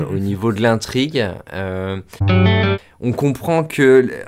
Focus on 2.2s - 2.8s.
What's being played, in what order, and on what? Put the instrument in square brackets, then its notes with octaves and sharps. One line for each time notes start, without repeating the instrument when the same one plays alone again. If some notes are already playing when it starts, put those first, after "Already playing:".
Already playing: [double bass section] G2
[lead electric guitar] F#3
A3
G3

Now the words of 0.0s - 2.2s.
au niveau de l'intrigue, euh,